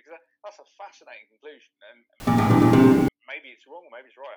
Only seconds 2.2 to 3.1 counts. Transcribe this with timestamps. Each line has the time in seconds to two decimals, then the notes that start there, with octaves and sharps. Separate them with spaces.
2.27 E2 A#2
2.38 A2
2.49 A#2 E3 G3 D4
2.62 A#2
2.73 E2 C3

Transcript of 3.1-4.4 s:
maybe it's wrong maybe it's right.